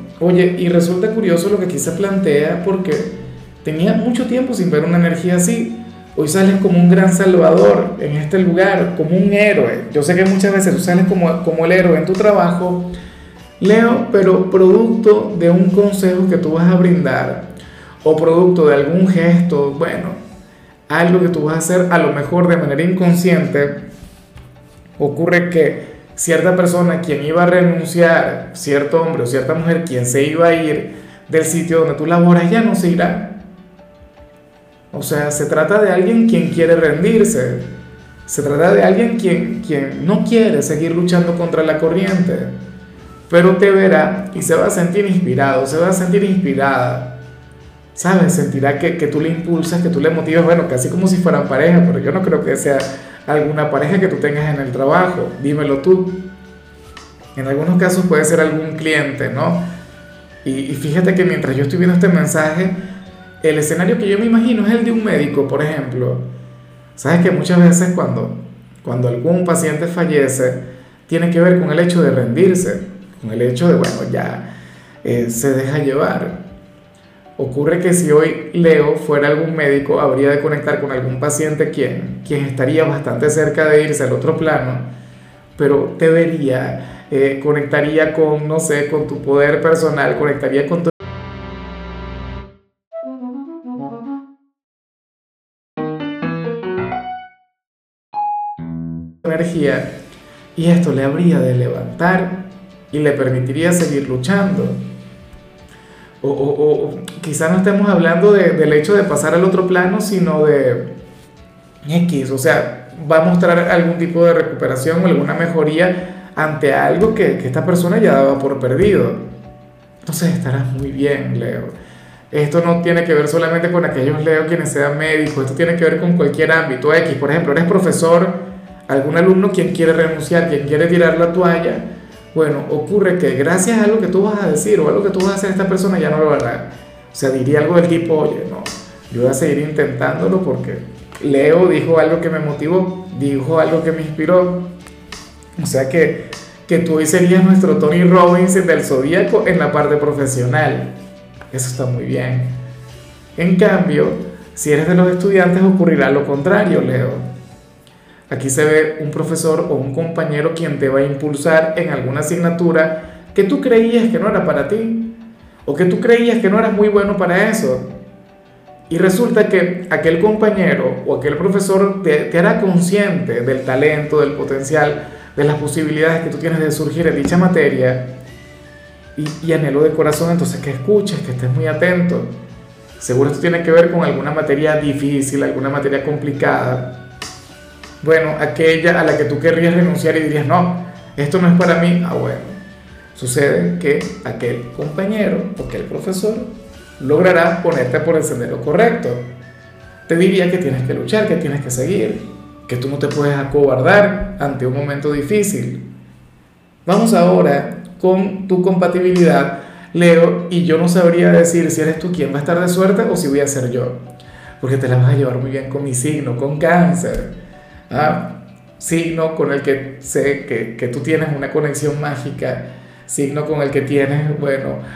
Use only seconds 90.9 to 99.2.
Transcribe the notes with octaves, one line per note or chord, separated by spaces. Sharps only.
B1 F2 G3
E5
C4
B3
C#4
E4
B3
C#3
A#3
C#4
D#3
D4
E3
A#3
F#3
B1
F#5
G#5
E2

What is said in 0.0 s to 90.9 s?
oye, y resulta curioso lo que aquí se plantea porque tenía mucho tiempo sin ver una energía así. Hoy sales como un gran salvador en este lugar, como un héroe. Yo sé que muchas veces tú sales como, como el héroe en tu trabajo, Leo, pero producto de un consejo que tú vas a brindar o producto de algún gesto, bueno, algo que tú vas a hacer a lo mejor de manera inconsciente, ocurre que cierta persona quien iba a renunciar, cierto hombre o cierta mujer quien se iba a ir del sitio donde tú laboras ya no se irá. O sea, se trata de alguien quien quiere rendirse. Se trata de alguien quien, quien no quiere seguir luchando contra la corriente. Pero te verá y se va a sentir inspirado, se va a sentir inspirada ¿sabes? Sentirá que, que, tú le impulsas, que tú le motivas, bueno, casi como si fueran pareja, pero yo no creo que sea alguna pareja que tú tengas en el trabajo, dímelo tú. En algunos casos puede ser algún cliente, ¿no? Y, y fíjate que mientras yo estoy viendo este mensaje, el escenario que yo me imagino es el de un médico, por ejemplo. Sabes que muchas veces cuando, cuando algún paciente fallece, tiene que ver con el hecho de rendirse, con el hecho de, bueno, ya eh, se deja llevar. Ocurre que si hoy Leo fuera algún médico, habría de conectar con algún paciente quien, quien estaría bastante cerca de irse al otro plano, pero te vería, eh, conectaría con, no sé, con tu poder personal, conectaría con tu